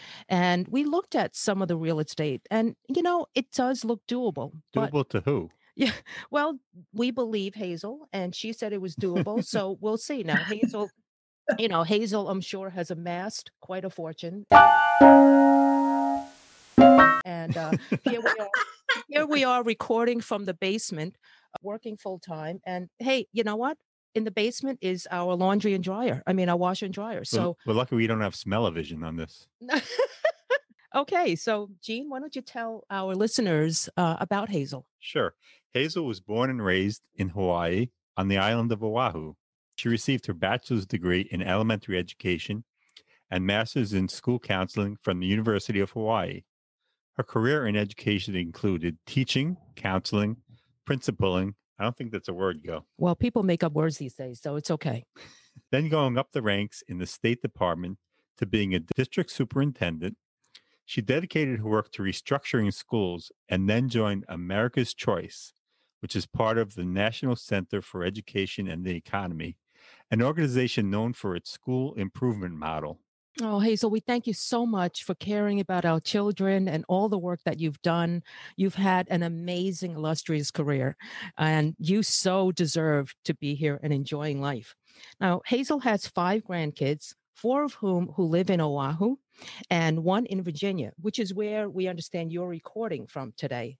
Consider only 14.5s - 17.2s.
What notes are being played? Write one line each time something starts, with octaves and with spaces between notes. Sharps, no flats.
F5 G#5 A5 D6 F#6
C#4 D#5 F5 G#5 A#5
C4 C#5 F5
C#6 E6 G6 A#6